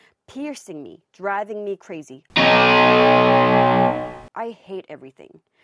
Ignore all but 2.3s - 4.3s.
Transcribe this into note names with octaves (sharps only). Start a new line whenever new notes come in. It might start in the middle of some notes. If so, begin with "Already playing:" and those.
B2 D#4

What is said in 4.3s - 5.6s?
I hate everything.